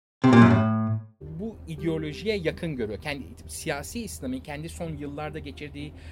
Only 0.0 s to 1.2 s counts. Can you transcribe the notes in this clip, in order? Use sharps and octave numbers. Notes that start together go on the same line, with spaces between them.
C3
A#2
F#2
A2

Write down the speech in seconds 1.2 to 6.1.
bu ideolojiye yakın görüyor. Kendi siyasi İslam'ın kendi son yıllarda geçirdiği